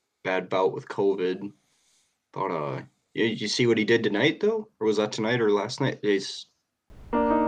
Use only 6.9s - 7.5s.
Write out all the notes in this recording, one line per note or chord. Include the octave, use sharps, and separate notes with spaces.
A#3 D4
D#4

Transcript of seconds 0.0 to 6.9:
bad bout with COVID. But uh, did you see what he did tonight though, or was that tonight or last night? He's,